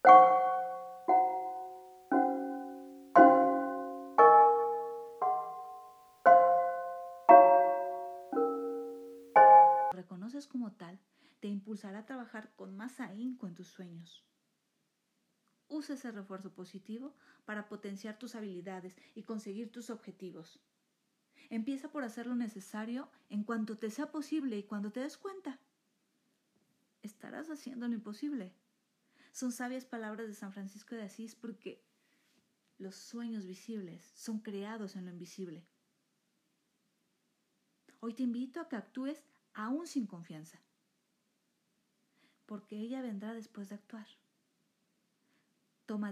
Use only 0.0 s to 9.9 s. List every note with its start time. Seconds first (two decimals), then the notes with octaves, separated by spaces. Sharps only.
0.05 C5 F#5 C#6
1.08 F#4 C5 F#5 A#5
2.12 C#4 F#4 C5 F#5
3.16 C#4 F#4 C5 F5 C6
4.18 A#4 D#5 G#5 C#6
5.22 G#4 D#5 F#5 C6
6.26 C5 F5 C6
7.29 F#4 C#5 F5 A#5 C#6
8.33 C#4 F#4 A#4
9.36 G#4 C5 D#5 G#5 C6